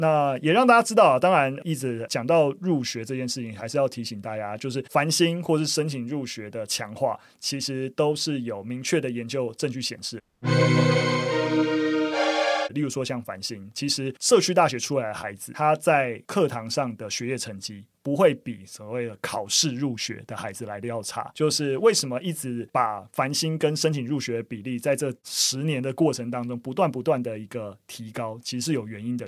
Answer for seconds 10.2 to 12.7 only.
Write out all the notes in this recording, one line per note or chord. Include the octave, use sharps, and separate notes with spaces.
B2 D#3 B4 C5 C6 C#7
D#4 A#4
C#5 D5 F5 G5 G#5